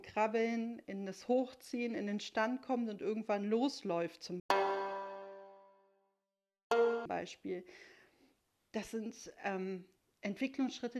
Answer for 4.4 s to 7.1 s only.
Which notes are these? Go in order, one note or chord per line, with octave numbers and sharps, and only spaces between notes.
G3
A#3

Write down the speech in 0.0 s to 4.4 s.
Krabbeln in das Hochziehen, in den Stand kommt und irgendwann losläuft zum